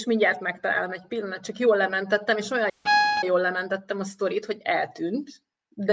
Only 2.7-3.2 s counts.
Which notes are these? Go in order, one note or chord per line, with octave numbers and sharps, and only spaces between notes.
G#5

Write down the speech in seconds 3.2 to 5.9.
jól lementettem a sztorit, hogy eltűnt, de